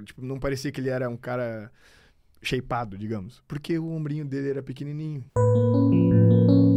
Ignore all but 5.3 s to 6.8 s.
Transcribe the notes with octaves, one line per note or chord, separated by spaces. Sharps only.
A2 B4
A#3
C#4
F3
A2
A#3
C#4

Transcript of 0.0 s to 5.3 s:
Tipo, não parecia que ele era um cara shapeado, digamos. Porque o ombrinho dele era pequenininho.